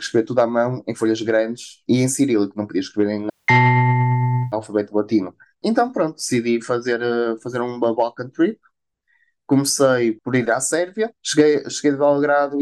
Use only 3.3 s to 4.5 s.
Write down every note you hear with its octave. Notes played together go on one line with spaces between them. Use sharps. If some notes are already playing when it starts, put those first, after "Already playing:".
B2 A5 A#6 C7